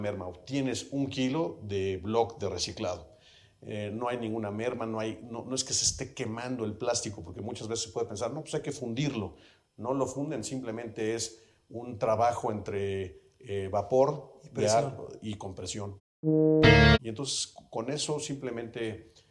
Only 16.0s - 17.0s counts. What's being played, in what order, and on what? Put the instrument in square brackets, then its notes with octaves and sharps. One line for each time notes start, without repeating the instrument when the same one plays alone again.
[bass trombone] D#3
[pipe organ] D2 D3 A3 [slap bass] A2 [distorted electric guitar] A#3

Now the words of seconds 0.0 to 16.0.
merma. Obtienes un kilo de bloc de reciclado. Eh, no hay ninguna merma, no, es que se esté quemando el plástico, porque muchas veces se puede pensar, no, pues hay que fundirlo. No lo funden, simplemente es un trabajo entre eh, vapor y, y compresión.